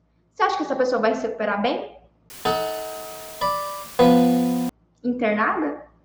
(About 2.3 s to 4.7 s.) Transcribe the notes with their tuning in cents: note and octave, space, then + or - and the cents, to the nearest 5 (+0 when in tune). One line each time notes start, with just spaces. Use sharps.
D#4 +30 A4 +0 F#5 +10
D5 +0 B5 +0
F3 +0 B3 +0 B4 +0